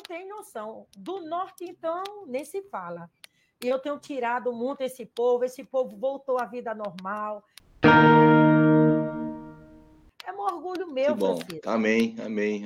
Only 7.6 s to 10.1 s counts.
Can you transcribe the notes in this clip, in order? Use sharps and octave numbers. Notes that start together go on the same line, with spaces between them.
D#3 A#3 D#4 A#4